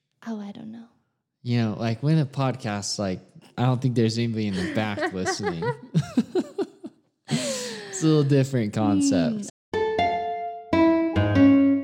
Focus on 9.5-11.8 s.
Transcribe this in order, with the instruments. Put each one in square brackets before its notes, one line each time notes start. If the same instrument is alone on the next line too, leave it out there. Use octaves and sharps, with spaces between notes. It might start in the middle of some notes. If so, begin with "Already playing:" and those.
[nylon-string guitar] A4
F5
E4
G#2
C#4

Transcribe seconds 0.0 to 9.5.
Oh, I don't know. You know, like when a podcast, like I don't think there's anybody in the back listening. it's a little different concept.